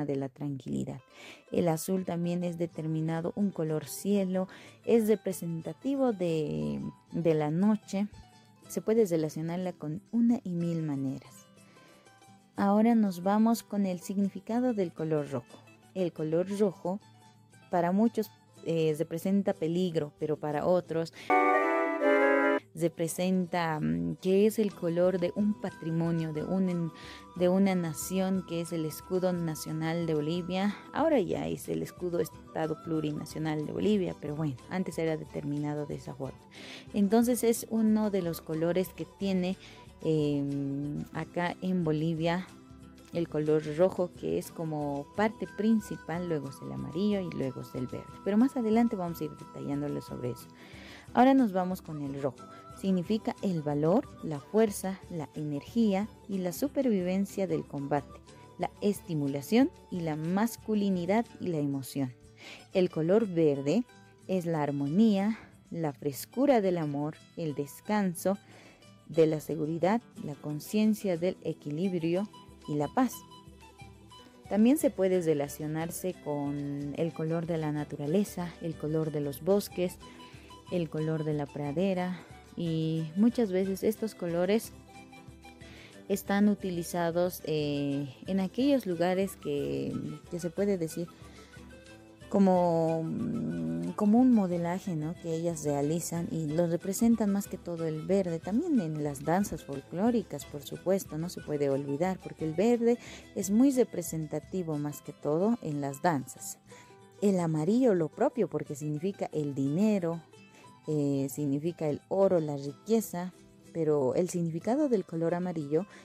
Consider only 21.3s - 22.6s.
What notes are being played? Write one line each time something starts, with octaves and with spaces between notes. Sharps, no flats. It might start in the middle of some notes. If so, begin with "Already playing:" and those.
Already playing: D4 F#4 G4 B4 F#5
D#5
E4 E5
C#4 E4 G#4 C5 D5
C#5
D5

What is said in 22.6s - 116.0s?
representa mm, que es el color de un patrimonio, de, un, de una nación que es el escudo nacional de Bolivia. Ahora ya es el escudo Estado plurinacional de Bolivia, pero bueno, antes era determinado de esa forma. Entonces es uno de los colores que tiene em, acá en Bolivia el color rojo que es como parte principal, luego es el amarillo y luego es el verde. Pero más adelante vamos a ir detallándole sobre eso. Ahora nos vamos con el rojo. Significa el valor, la fuerza, la energía y la supervivencia del combate, la estimulación y la masculinidad y la emoción. El color verde es la armonía, la frescura del amor, el descanso, de la seguridad, la conciencia del equilibrio, y la paz. También se puede relacionarse con el color de la naturaleza, el color de los bosques, el color de la pradera y muchas veces estos colores están utilizados eh, en aquellos lugares que, se puede decir como, mm, como un modelaje ¿no? que ellas realizan y lo representan más que todo el verde, también en las danzas folclóricas, por supuesto, no se puede olvidar, porque el verde es muy representativo más que todo en las danzas. El amarillo lo propio, porque significa el dinero, eh, significa el oro, la riqueza, pero el significado del color amarillo